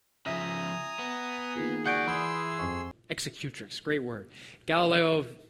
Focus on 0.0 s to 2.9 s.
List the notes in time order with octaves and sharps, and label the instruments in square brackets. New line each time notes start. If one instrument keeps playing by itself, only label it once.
[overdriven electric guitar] C#3 F3 [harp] E5 [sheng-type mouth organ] G#5 A#5 D#6 [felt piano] A#6
[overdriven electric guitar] B3
[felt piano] D#3 A#3 F4 [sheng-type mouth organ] G#4
[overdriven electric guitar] C#2 D5 [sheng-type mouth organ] F#4 G#4 [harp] F#5 G6 D7
[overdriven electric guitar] E3 [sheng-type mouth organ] G#4 C6 E6 [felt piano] B5 D#6
[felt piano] F2 G#5 C#6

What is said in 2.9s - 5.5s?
Executrix, great word. Galileo